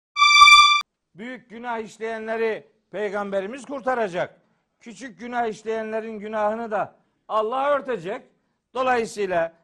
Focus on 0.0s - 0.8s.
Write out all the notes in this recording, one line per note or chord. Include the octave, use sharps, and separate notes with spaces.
D6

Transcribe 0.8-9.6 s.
büyük günah işleyenleri peygamberimiz kurtaracak. Küçük günah işleyenlerin günahını da Allah örtecek. Dolayısıyla